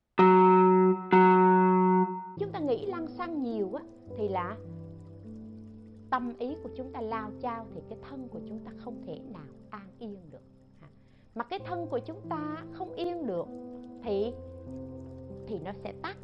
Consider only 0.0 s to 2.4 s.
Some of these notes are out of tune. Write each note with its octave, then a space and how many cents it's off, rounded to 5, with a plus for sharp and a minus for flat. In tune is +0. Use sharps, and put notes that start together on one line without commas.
F#3 +5
F#3 +0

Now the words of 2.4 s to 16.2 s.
chúng ta nghĩ lăng xăng nhiều á, thì là tâm ý của chúng ta lao chao thì cái thân của chúng ta không thể nào an yên được. À, mà cái thân của chúng ta không yên được thì thì nó sẽ tác